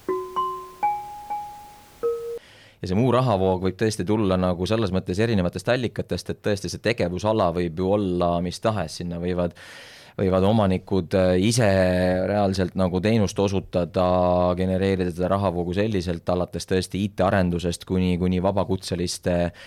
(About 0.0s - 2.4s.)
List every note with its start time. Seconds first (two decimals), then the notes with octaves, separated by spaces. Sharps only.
0.09 F#4
0.36 C6
0.83 G#5
1.30 G#5
2.03 A#4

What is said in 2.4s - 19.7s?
ja see muu rahavoog võib tõesti tulla nagu selles mõttes erinevatest allikatest, et tõesti see tegevusala võib ju olla mis tahes, sinna võivad võivad omanikud äh, ise reaalselt nagu teenust osutada, genereerida seda rahavoogu selliselt, alates tõesti IT-arendusest kuni, kuni vabakutseliste